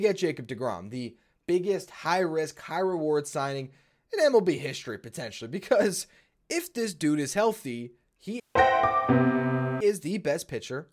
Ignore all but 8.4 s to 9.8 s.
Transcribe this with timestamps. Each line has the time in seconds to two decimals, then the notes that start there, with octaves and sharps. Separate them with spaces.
8.55 C5 E5 F#5 G5 A#6
8.83 D6
9.09 C3 B3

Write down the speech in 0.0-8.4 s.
get Jacob DeGrom, the biggest high risk, high reward signing in MLB history, potentially, because if this dude is healthy, he